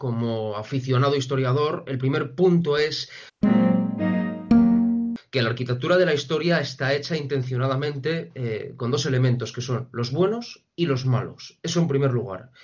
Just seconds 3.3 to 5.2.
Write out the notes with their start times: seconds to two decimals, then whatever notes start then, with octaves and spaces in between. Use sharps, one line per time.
3.43 A#2 F#3 G#3 C4
3.97 G#2 F#3 A#3 D#4
4.51 D#2 D#3 F#3 A#3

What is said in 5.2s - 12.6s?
que la arquitectura de la historia está hecha intencionadamente eh, con dos elementos que son los buenos y los malos. Eso en primer lugar.